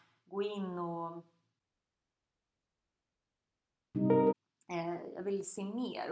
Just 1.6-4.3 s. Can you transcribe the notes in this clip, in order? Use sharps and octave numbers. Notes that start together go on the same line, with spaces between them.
C3 G3 D#4
A#4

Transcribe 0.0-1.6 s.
gå in och